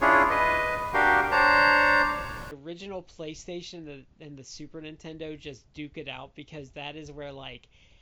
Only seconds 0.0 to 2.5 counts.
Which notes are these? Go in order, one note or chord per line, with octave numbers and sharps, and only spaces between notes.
C#4 D4 E4 F4 G#4 C#5
B4 D#5
D4 F#4 G4 A#4 F5 G5
D4 C5 C#5 A5 A#5